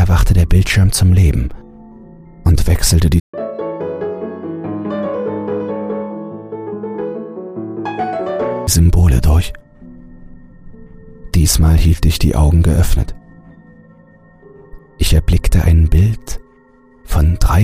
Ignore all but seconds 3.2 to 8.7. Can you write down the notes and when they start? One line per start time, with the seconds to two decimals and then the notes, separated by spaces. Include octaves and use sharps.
3.33 D5
3.38 A3 C#5 E5
3.59 E3 A4 C#5
3.80 F#2 G#4 B4
4.01 F#2 G#4
4.21 A3
4.43 E3
4.64 G#2
4.85 G#3
4.90 D5
5.03 G#3 C#5
5.14 B4
5.26 G#2 A4
5.48 G#2 G#4 B4
5.60 B4
5.68 G#3 A4 C#5
5.89 G#3 A4 C#5
6.10 E3
6.31 A2
6.52 A2 A4
6.67 G#4
6.72 G#3
6.83 A4
6.94 E3 G#4 B4
7.14 A3
7.36 F#3
7.56 A2
7.77 A2
7.85 G#5
7.98 A3 F#5
8.13 E5
8.19 F#3
8.26 D5
8.39 B2 A4 C#5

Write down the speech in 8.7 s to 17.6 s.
Symbole durch. Diesmal hielt ich die Augen geöffnet. Ich erblickte ein Bild von drei